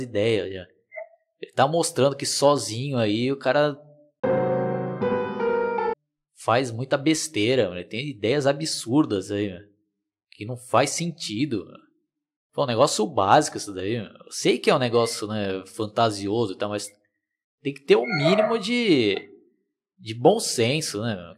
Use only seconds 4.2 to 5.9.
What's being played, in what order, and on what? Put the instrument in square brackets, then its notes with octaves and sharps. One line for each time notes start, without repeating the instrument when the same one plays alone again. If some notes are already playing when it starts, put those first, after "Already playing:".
[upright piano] C3 D#3 F#3 C5
B2 G3 B4
A#4
A4